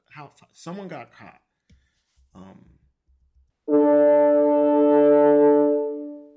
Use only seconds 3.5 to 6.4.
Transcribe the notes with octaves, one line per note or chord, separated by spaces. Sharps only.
D4 A4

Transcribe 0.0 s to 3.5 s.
how someone got caught. Um